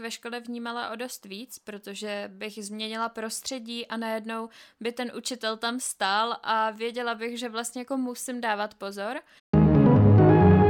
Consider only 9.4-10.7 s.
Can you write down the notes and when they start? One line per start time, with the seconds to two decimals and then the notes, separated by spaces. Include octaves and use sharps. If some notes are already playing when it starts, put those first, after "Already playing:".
9.53 D#2 G#3
9.75 C#3 G#3
9.86 B3
9.96 G#2
10.18 D#3 F#4
10.29 G#4
10.41 F#2